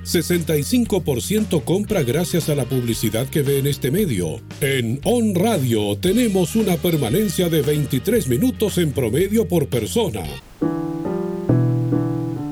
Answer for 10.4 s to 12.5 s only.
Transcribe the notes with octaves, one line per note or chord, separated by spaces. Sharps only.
D3 E3
F3 G3
B2 D3 E3
D3 E3
D3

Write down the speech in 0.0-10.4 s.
65% compra gracias a la publicidad que ve en este medio. En On Radio tenemos una permanencia de 23 minutos en promedio por persona.